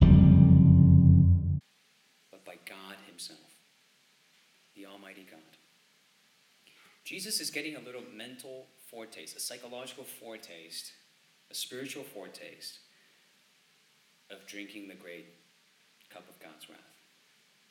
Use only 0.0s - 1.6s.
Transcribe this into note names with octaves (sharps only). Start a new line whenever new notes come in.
F#1 F2 D3 G3